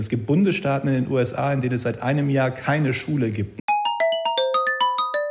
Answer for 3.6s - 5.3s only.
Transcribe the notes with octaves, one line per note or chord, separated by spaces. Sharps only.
G#5
A#5
E5
F#7
A#5
C5
D#6
A6
B5
D#6
D5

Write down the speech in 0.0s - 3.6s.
Es gibt Bundesstaaten in den USA, in denen es seit einem Jahr keine Schule gibt.